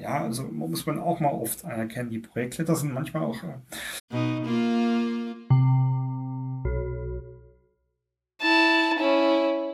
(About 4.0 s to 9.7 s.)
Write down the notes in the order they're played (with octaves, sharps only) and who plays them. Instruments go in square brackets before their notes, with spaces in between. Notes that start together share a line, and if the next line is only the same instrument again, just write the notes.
[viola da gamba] B2 D#4
A#3 F4
[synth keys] C3
B1
[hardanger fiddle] E4 A5
C#4 E4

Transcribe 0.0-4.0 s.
Ja, also muss man auch mal oft anerkennen, die Projektleiter sind manchmal auch äh,